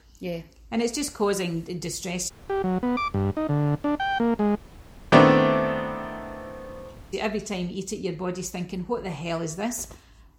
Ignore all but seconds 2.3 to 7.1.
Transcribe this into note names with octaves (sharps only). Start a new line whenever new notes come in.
G4
F#3
B3
D6
G2
D#4
D3
D4
G5
A#3
G#3
D#3 A3 B3 C4 D4 E4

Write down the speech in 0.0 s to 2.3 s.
Yeah. And it's just causing distress.